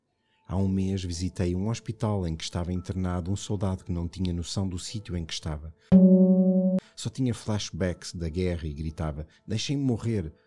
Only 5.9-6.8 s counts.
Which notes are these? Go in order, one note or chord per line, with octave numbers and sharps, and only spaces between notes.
F#3 G3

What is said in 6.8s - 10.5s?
Só tinha flashbacks da guerra e gritava: Deixem-me morrer,